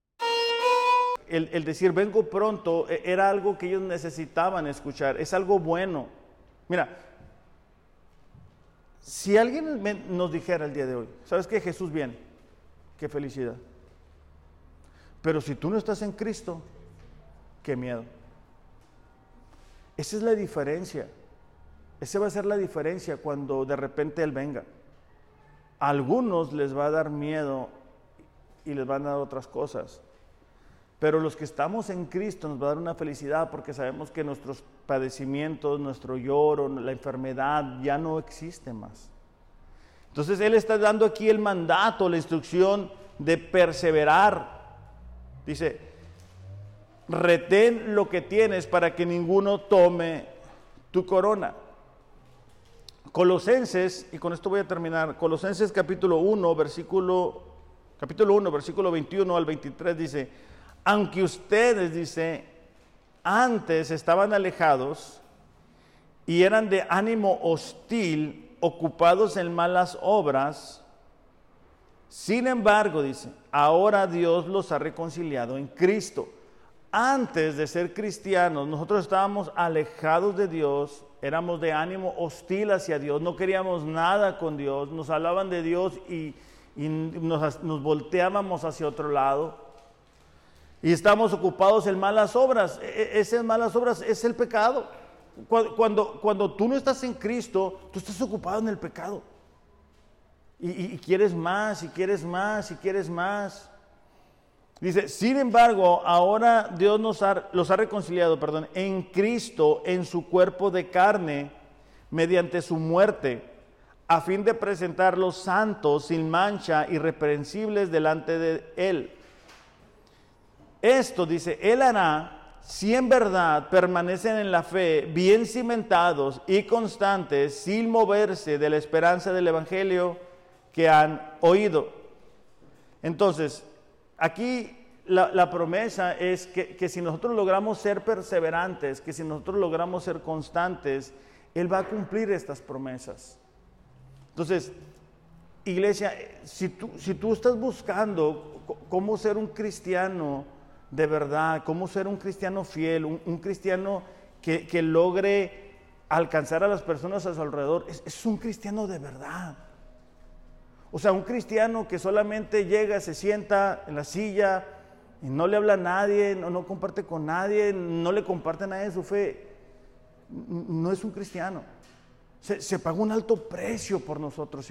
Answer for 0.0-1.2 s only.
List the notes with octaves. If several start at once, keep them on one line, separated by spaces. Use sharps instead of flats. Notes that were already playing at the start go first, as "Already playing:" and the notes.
A#4
B4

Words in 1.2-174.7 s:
el, decir vengo pronto e, era algo que ellos necesitaban escuchar, es algo bueno. Mira, si alguien nos dijera el día de hoy, ¿sabes que Jesús viene? Qué felicidad. Pero si tú no estás en Cristo, qué miedo. Esa es la diferencia. Esa va a ser la diferencia cuando de repente Él venga. A algunos les va a dar miedo y les van a dar otras cosas. Pero los que estamos en Cristo nos va a dar una felicidad porque sabemos que nuestros padecimientos, nuestro lloro, la enfermedad ya no existe más. Entonces Él está dando aquí el mandato, la instrucción de perseverar. Dice, retén lo que tienes para que ninguno tome tu corona. Colosenses, y con esto voy a terminar, Colosenses capítulo 1, versículo capítulo 1, versículo 21 al 23 dice, aunque ustedes, dice, antes estaban alejados y eran de ánimo hostil, ocupados en malas obras, sin embargo, dice, ahora Dios los ha reconciliado en Cristo. Antes de ser cristianos, nosotros estábamos alejados de Dios, éramos de ánimo hostil hacia Dios, no queríamos nada con Dios, nos hablaban de Dios y y nos, volteábamos hacia otro lado y estamos ocupados en malas obras. E, e, esas malas obras es el pecado. Cuando, cuando, tú no estás en Cristo, tú estás ocupado en el pecado. Y, y, quieres más, y quieres más, y quieres más. Dice, sin embargo, ahora Dios nos los ha reconciliado, perdón, en Cristo, en su cuerpo de carne, mediante su muerte, a fin de presentarlos santos, sin mancha, irreprensibles delante de Él. Esto, dice, Él hará si en verdad permanecen en la fe, bien cimentados y constantes, sin moverse de la esperanza del Evangelio que han oído. Entonces, Aquí la, promesa es que, si nosotros logramos ser perseverantes, que si nosotros logramos ser constantes, Él va a cumplir estas promesas. Entonces, iglesia, si tú, si tú estás buscando cómo ser un cristiano de verdad, cómo ser un cristiano fiel, un, cristiano que, logre alcanzar a las personas a su alrededor, es un cristiano de verdad. O sea, un cristiano que solamente llega, se sienta en la silla y no le habla a nadie, no, no comparte con nadie, no le comparte a nadie su fe, no es un cristiano. Se, pagó un alto precio por nosotros,